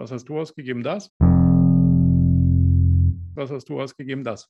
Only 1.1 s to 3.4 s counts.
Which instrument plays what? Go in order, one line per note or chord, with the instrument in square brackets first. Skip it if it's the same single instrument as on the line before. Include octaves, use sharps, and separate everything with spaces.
[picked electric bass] F1 F2